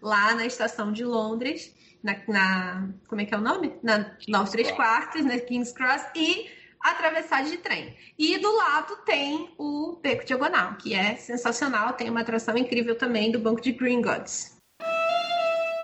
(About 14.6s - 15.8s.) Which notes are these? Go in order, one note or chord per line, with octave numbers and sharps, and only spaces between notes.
E5
F5
E5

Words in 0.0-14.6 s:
lá na estação de Londres, na, na- como é que é o nome? Na 9 3 Cross. quartos, na King's Cross e atravessar de trem. E do lado tem o Beco Diagonal, que é sensacional, tem uma atração incrível também do Banco de Gringotts.